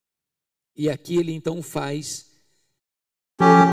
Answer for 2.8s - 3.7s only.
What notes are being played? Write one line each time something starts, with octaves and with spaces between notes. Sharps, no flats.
F3 C#4 G4 A4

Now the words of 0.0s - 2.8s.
E aqui ele então faz